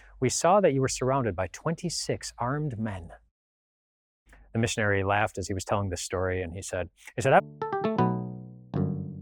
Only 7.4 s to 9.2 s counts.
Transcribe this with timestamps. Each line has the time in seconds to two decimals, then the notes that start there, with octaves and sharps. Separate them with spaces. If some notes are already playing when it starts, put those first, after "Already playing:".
Already playing: D2 D3 A3
7.62 A4
7.73 G4
7.84 A3 A4
7.98 B1 B2 F#3 A3 B3 B4
8.74 G1 F#2 D3